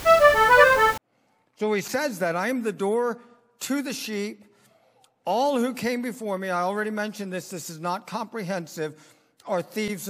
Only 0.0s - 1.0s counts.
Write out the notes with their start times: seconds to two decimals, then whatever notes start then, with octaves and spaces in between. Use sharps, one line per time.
0.06 E5
0.20 D5
0.35 A4
0.49 B4
0.58 D5
0.62 C5
0.77 A4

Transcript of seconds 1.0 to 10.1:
So he says that I am the door to the sheep. All who came before me, I already mentioned this, this is not comprehensive, are thieves